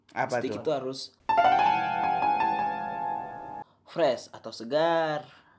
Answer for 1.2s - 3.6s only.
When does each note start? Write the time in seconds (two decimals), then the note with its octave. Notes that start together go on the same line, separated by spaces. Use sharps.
1.29 A5
1.38 F5
1.44 F#5
1.52 G5
1.59 G#5
1.66 A5
2.03 G#5
2.22 G#5
2.40 A5
2.59 G#5